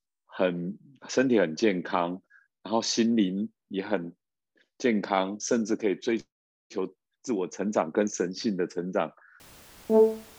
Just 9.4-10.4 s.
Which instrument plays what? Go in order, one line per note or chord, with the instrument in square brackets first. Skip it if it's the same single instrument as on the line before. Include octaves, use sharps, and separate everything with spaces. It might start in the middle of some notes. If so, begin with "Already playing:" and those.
[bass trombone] A3